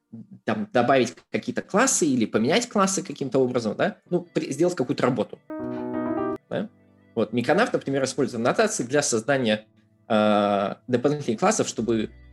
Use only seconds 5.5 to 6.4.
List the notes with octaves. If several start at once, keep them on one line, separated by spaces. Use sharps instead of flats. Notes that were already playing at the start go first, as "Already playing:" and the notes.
Already playing: D#4
B2
B2
B2 D#4
E4
B2
G4